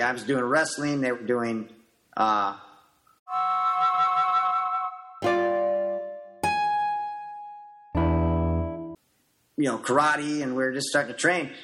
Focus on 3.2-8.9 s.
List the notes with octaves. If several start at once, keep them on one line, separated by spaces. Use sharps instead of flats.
F#5 C6 C#6 E6
G3 F4 D5
G#5
E2 D4 E4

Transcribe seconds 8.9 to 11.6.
you know, karate, and we were just starting to train.